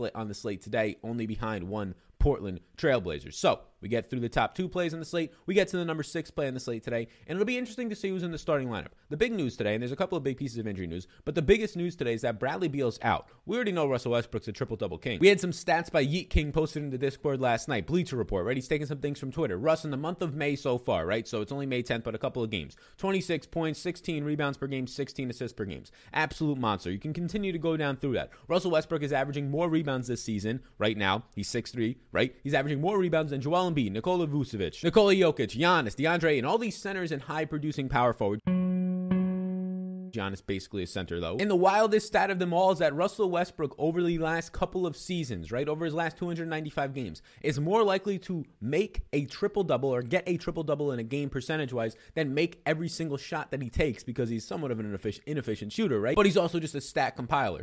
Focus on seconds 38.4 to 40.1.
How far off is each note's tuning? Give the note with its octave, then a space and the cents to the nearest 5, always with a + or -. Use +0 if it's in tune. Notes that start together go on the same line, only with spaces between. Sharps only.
F#3 -20
F#3 +5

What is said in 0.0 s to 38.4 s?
on the slate today, only behind one Portland Trailblazers. So we get through the top two plays on the slate. We get to the number six play on the slate today, and it'll be interesting to see who's in the starting lineup. The big news today, and there's a couple of big pieces of injury news, but the biggest news today is that Bradley Beal's out. We already know Russell Westbrook's a triple double king. We had some stats by Yeet King posted in the Discord last night. Bleacher Report, right? He's taking some things from Twitter. Russ in the month of May so far, right? So it's only May 10th, but a couple of games. 26 points, 16 rebounds per game, 16 assists per game. Absolute monster. You can continue to go down through that. Russell Westbrook is averaging more rebounds this season. Right now, he's 6'3, right? He's averaging more rebounds than Joel Embiid, Nikola Vucevic, Nikola Jokic, Giannis, DeAndre, and all these centers and high producing power forward.